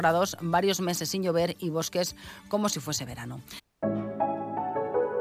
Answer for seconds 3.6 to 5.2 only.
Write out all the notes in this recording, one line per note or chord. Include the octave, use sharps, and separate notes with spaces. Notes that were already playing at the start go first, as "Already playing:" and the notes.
A1 A2 G#3 C#4 C#5 E5
E5 G#5
F#5 A5
A4 C#5
G#4 B4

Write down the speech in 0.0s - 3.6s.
grados, varios meses sin llover y bosques como si fuese verano.